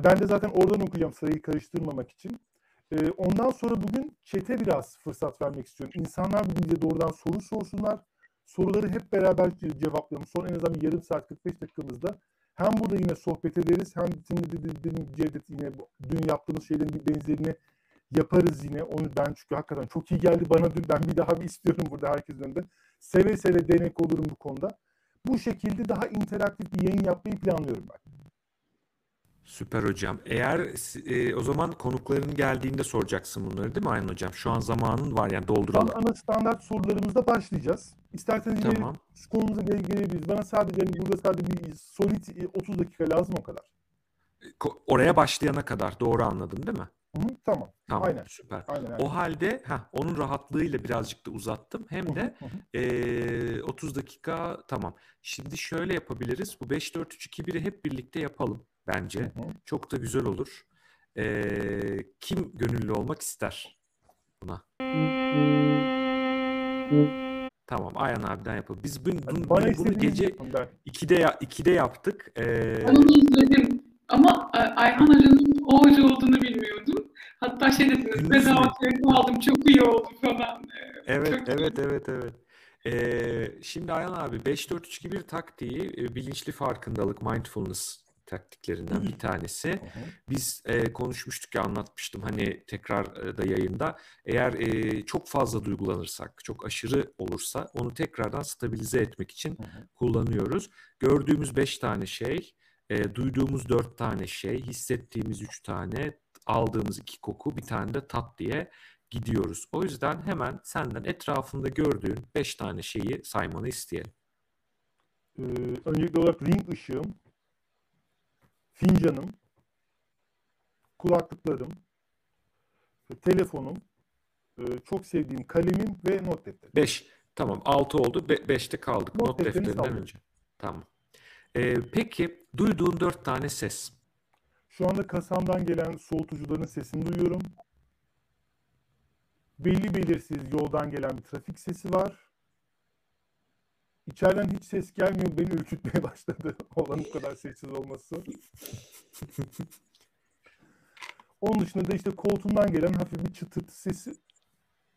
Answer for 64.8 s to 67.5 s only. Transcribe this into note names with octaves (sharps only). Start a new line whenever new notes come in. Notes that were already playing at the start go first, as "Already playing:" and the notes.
Already playing: C4
D#3
D3
D3 C4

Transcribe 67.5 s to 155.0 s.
Tamam Ayhan abiden yapalım. Biz bunu, bunu, bunu, bunu gece 2'de, 2'de yaptık. Ee... Onu izledim. Ama e, Ayhan Hoca'nın o hoca olduğunu bilmiyordum. Hatta şey dediniz, bedava aldım çok iyi oldu falan. Evet, çok evet, iyi. evet, evet. Ee, şimdi Ayhan abi 5-4-3-2-1 taktiği e, bilinçli farkındalık, mindfulness taktiklerinden bir tanesi. Biz e, konuşmuştuk ya anlatmıştım hani tekrar e, da yayında. Eğer e, çok fazla duygulanırsak, çok aşırı olursa onu tekrardan stabilize etmek için kullanıyoruz. Gördüğümüz beş tane şey, e, duyduğumuz dört tane şey, hissettiğimiz üç tane, aldığımız iki koku, bir tane de tat diye gidiyoruz. O yüzden hemen senden etrafında gördüğün beş tane şeyi saymanı isteyelim. Ee, öncelikli olarak ring ışığım, fincanım, kulaklıklarım, telefonum, e, çok sevdiğim kalemim ve not defterim. 5. Tamam 6 oldu. 5'te kaldık. Not, not defterinden önce. Tamam. Ee, peki duyduğun 4 tane ses. Şu anda kasamdan gelen soğutucuların sesini duyuyorum. Belli belirsiz yoldan gelen bir trafik sesi var. İçeriden hiç ses gelmiyor. Beni ürkütmeye başladı. Olan bu kadar sessiz olması. Onun dışında da işte koltuğundan gelen hafif bir çıtırtı sesi.